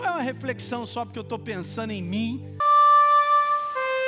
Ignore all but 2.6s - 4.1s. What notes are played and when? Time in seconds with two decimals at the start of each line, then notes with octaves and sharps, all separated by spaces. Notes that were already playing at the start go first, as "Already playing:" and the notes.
Already playing: D5
3.76 C5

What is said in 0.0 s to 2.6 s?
não é uma reflexão só porque eu estou pensando em mim,